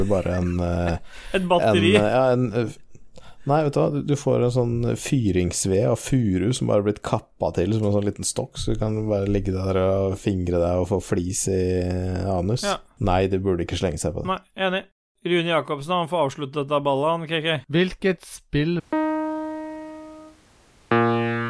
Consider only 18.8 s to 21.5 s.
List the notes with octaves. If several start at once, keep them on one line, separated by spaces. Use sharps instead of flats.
D#4
A#2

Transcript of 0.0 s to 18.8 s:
du bare en eh, Et en, batteri? ja, en eh, Nei, vet du hva, du- får en sånn fyringsved av furu som bare er blitt kappa til som en sånn liten stokk, så du kan bare ligge der og fingre deg og få flis i anus. Ja. Nei, du burde ikke slenge seg på det. Nei, enig. Rune Jacobsen, han får avsluttet dette ballet, han, KK. Hvilket spill